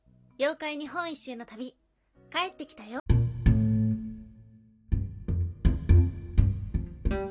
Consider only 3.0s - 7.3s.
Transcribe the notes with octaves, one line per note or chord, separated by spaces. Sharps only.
A#2
A2
G2
F2
E2
F2
G2
F3
A3
G3